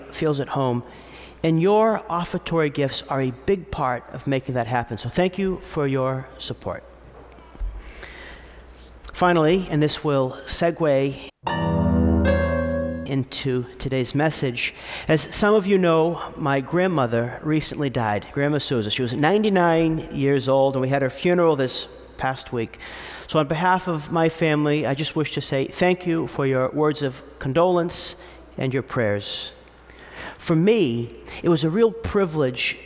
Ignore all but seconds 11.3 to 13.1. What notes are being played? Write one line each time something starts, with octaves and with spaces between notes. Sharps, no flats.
E2 G2 D5 A#5
C5 C#5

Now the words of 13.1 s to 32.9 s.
into today's message, as some of you know, my grandmother recently died, Grandma Souza. She was 99 years old, and we had her funeral this past week. So, on behalf of my family, I just wish to say thank you for your words of condolence and your prayers. For me, it was a real privilege